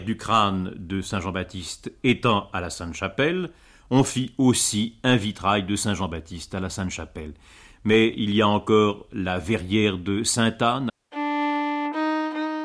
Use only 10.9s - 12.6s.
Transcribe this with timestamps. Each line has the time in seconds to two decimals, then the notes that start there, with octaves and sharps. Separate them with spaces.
11.13 D4
11.94 D#4
12.34 D#4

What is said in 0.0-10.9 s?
du crâne de Saint Jean-Baptiste étant à la Sainte-Chapelle, on fit aussi un vitrail de Saint Jean-Baptiste à la Sainte-Chapelle. Mais il y a encore la verrière de Sainte-Anne